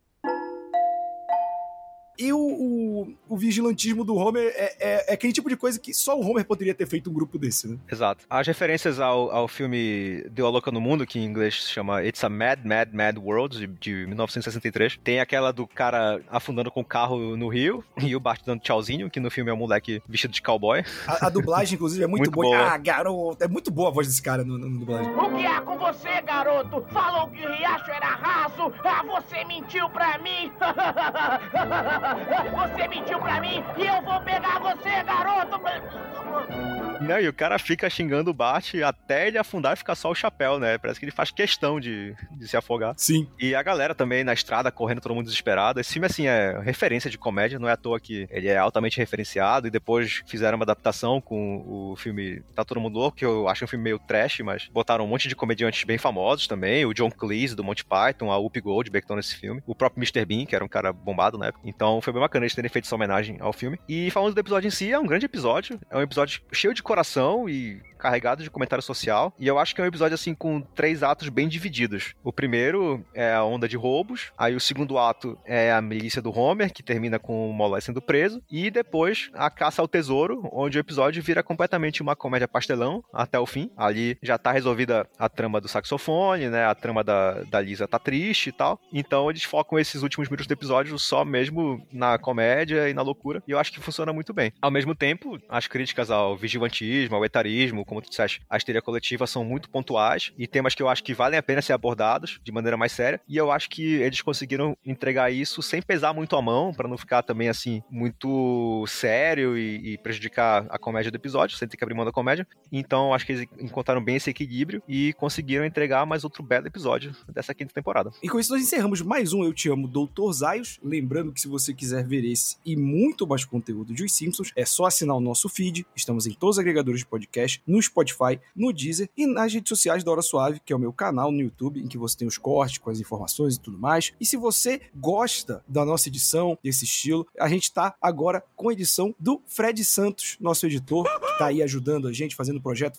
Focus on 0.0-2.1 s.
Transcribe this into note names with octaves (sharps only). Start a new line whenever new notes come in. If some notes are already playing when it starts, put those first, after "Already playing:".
D#4 F4 B4 A#5
F5
F5 A5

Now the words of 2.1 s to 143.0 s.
E o, o, o vigilantismo do Homer é, é, é aquele tipo de coisa que só o Homer poderia ter feito um grupo desse, né? Exato. As referências ao, ao filme Deu a Louca no Mundo, que em inglês se chama It's a Mad, Mad, Mad World, de, de 1963. Tem aquela do cara afundando com o carro no rio e o Bart dando tchauzinho, que no filme é um moleque vestido de cowboy. A, a dublagem, inclusive, é muito, Muito boa. boa. Ah, garoto! É muito boa a voz desse cara no, no, no dublagem. O que há com você, garoto? Falou que o riacho era raso. Ah, você mentiu pra mim. você mentiu pra mim e eu vou pegar você, garoto. Não, e o cara fica xingando o Bart até ele afundar e ficar só o chapéu, né? Parece que ele faz questão de, de se afogar. Sim. E a galera também na estrada, correndo, todo mundo desesperado. Esse filme, assim, é referência de comédia, não é à toa que ele é altamente referenciado. E depois fizeram uma adaptação com o filme Tá Todo Mundo Louco, que eu acho um filme meio trash, mas botaram um monte de comediantes bem famosos também. O John Cleese, do Monty Python, a Whoopi Goldberg estão nesse filme. O próprio Mr. Bean, que era um cara bombado na época. Então foi bem bacana eles terem feito essa homenagem ao filme. E falando do episódio em si, é um grande episódio. É um episódio cheio de coração e carregado de comentário social. E eu acho que é um episódio, assim, com três atos bem divididos. O primeiro é a onda de roubos. Aí o segundo ato é a milícia do Homer, que termina com o Molloy sendo preso. E depois a caça ao tesouro, onde o episódio vira completamente uma comédia pastelão até o fim. Ali já tá resolvida a trama do saxofone, né? A trama da, da Lisa tá triste e tal. Então eles focam esses últimos minutos do episódio só mesmo na comédia e na loucura. E eu acho que funciona muito bem. Ao mesmo tempo, as críticas ao vigilantismo, ao etarismo, como tu disseste, a histeria coletiva são muito pontuais e temas que eu acho que valem a pena ser abordados de maneira mais séria. E eu acho que eles conseguiram entregar isso sem pesar muito a mão, para não ficar também assim muito sério e, e prejudicar a comédia do episódio, sem ter que abrir mão da comédia. Então acho que eles encontraram bem esse equilíbrio e conseguiram entregar mais outro belo episódio dessa quinta temporada. E com isso nós encerramos mais um Eu Te Amo, Doutor Zaios. Lembrando que se você quiser ver esse e muito mais conteúdo de Os Simpsons, é só assinar o nosso feed. Estamos em todos os agregadores de podcast, no no Spotify, no Deezer e nas redes sociais da Hora Suave, que é o meu canal no YouTube, em que você tem os cortes com as informações e tudo mais. E se você gosta da nossa edição, desse estilo, a gente tá agora com a edição do Fred Santos, nosso editor, que tá aí ajudando a gente, fazendo o projeto.